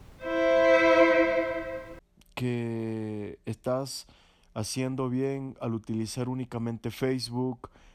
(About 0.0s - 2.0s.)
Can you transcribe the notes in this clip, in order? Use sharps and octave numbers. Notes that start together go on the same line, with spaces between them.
E4 C5